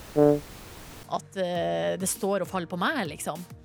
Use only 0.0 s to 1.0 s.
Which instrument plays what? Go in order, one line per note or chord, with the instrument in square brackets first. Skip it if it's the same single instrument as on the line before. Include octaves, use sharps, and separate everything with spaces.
[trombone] D3